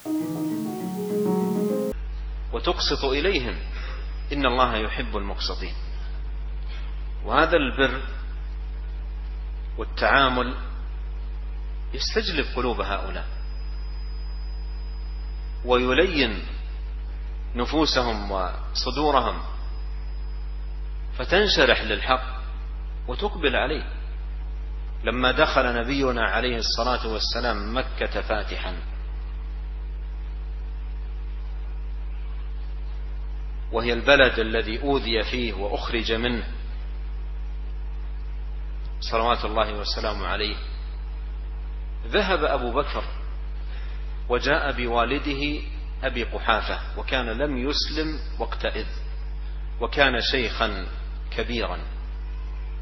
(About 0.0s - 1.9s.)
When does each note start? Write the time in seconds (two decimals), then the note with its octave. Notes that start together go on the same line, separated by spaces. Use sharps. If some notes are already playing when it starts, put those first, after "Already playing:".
0.05 D#4
0.20 E3
0.35 D#4
0.50 A3
0.65 F#4
0.80 F#3
0.95 G#4
1.10 G#3
1.25 F#3
1.40 A3
1.55 G#3
1.70 C4